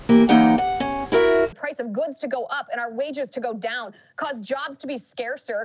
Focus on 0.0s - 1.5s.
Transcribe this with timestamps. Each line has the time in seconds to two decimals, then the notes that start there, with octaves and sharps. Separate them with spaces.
0.09 E3 A#3 E4 G4
0.29 F#2 E3 A#3 D#4 G4 F#5
0.58 F#5
0.80 C#4
1.12 E4 F#4 A#4 E5